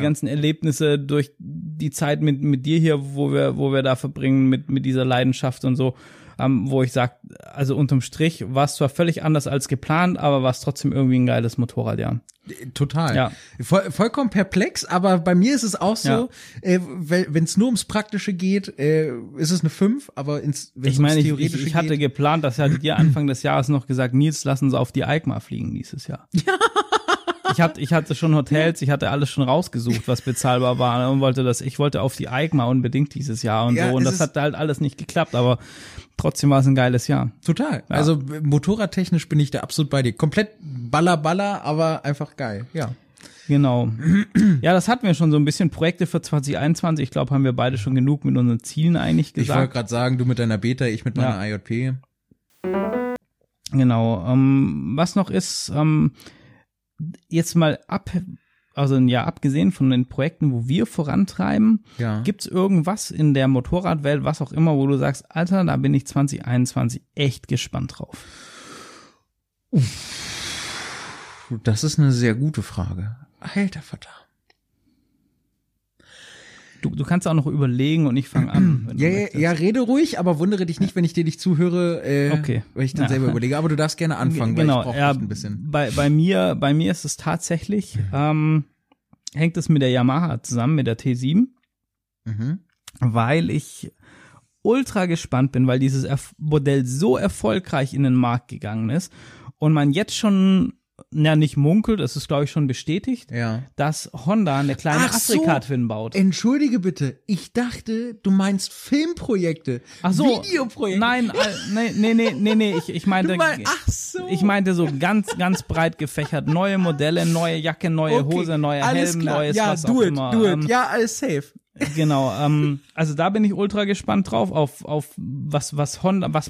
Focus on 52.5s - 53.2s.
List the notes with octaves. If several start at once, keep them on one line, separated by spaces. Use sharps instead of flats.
F#3
G3
A3
B3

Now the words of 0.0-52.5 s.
ganzen Erlebnisse, durch die Zeit mit, mit dir hier, wo wir, wo wir da verbringen, mit, mit dieser Leidenschaft und so, ähm, wo ich sag, also unterm Strich war es zwar völlig anders als geplant, aber war es trotzdem irgendwie ein geiles Motorrad, ja. Total. Ja. Voll, vollkommen perplex, aber bei mir ist es auch so, Ja. äh, wenn es nur ums Praktische geht, äh, ist es eine 5, aber ins, wenn Ich meine, ich, ich, ich hatte geht, geplant, das hattet ihr Anfang des Jahres noch gesagt, Nils, lass uns auf die EICMA fliegen dieses Jahr. Ich hatte, ich hatte schon Hotels, ich hatte alles schon rausgesucht, was bezahlbar war und wollte das, ich wollte auf die EICMA unbedingt dieses Jahr und Ja, so und das hat halt alles nicht geklappt, aber trotzdem war es ein geiles Jahr. Total. Also motorradtechnisch bin ich da absolut bei dir. Komplett baller baller, aber einfach geil. Ja. Genau. Ja, das hatten wir schon so ein bisschen Projekte für 2021. Ich glaube, haben wir beide schon genug mit unseren Zielen eigentlich Ich wollte gesagt. gerade sagen, du mit deiner Beta, ich mit meiner IJP.